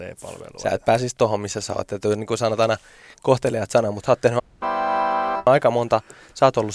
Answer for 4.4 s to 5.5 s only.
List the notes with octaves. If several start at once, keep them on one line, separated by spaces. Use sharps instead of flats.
G3 B3 E4 G4 C5 E6